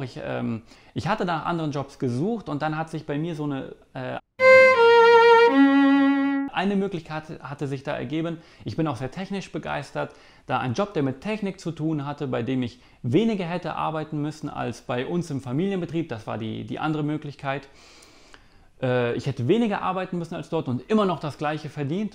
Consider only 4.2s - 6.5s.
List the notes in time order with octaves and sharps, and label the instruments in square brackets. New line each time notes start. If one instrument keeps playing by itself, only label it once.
[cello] C5
A#4
C#4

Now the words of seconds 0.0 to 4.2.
Ich, ähm, ich hatte nach anderen Jobs gesucht und dann hat sich bei mir so eine, äh,